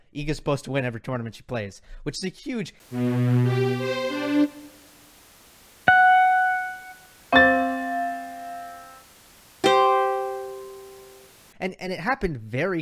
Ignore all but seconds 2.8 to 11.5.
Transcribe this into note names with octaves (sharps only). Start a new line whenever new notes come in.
B2
G4
C5
D4
F#5
C4 F5 A6
G4 C5